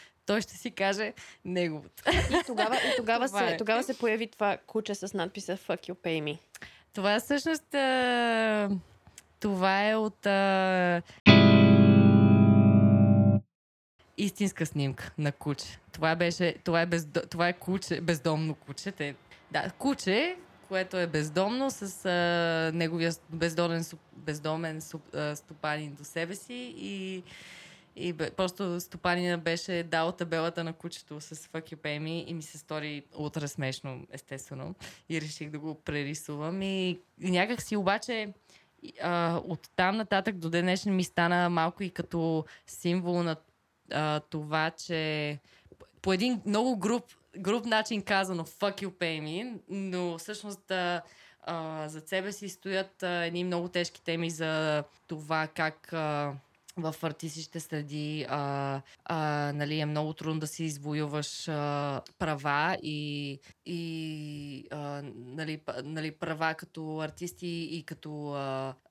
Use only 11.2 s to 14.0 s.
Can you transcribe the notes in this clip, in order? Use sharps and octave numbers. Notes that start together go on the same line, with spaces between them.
G#2 C3 F3 G3 G#3 E4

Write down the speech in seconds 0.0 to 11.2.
Той ще си каже неговото. И тогава, и тогава, се, е. тогава се появи това куче с надписа Fuck you, pay me. Това всъщност а, това е от а,